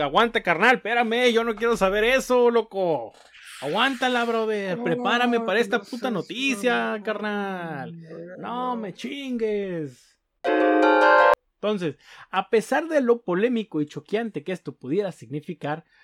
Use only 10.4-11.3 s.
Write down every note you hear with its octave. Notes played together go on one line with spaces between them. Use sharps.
D#4 F#4 A4 C5 C#5 F5
G#4 C5
C5 C#5 G#5 A5 F6
C5 D5 A5 A#5 C6 G6
B4 D5 F5 A#5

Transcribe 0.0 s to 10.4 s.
Aguanta, carnal. Espérame, yo no quiero saber eso, loco. Aguántala, brother. Prepárame para esta puta noticia, carnal. No me chingues.